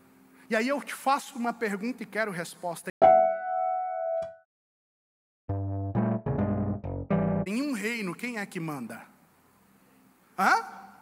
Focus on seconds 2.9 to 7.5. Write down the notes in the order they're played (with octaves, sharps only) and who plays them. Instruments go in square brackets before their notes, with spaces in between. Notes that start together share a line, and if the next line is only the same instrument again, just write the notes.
[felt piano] E5 F#5
[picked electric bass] G2
A#2 G3 A3
E1 A#1 C#3
B1 G2 G#3
F#1
G#1 E3 G3